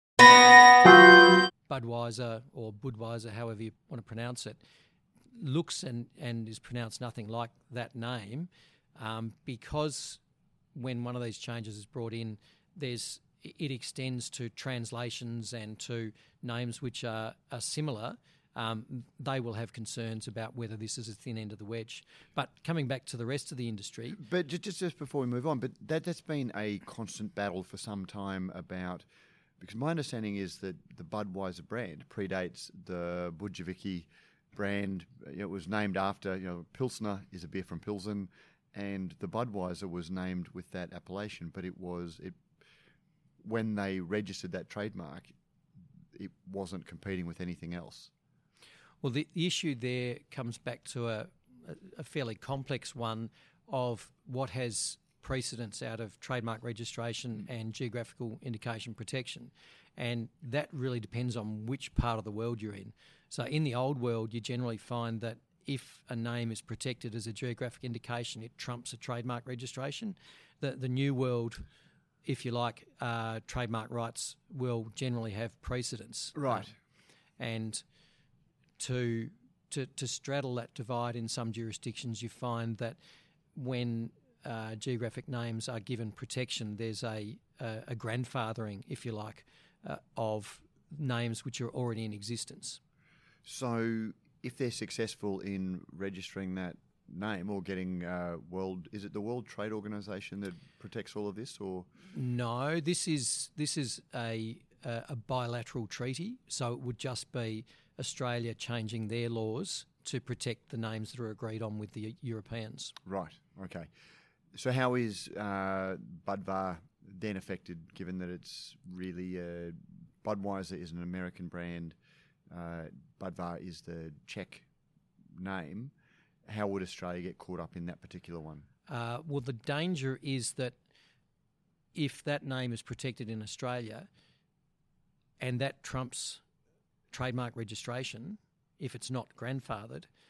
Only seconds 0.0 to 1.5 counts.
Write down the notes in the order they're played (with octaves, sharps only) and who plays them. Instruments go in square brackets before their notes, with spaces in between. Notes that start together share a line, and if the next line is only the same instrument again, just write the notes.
[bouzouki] B3 [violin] A#6
[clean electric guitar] F#3 F4 [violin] G6